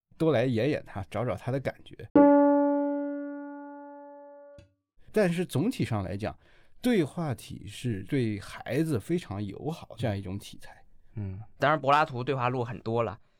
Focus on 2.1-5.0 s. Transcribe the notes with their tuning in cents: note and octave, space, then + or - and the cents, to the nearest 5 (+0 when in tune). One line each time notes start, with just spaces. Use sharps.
D4 -45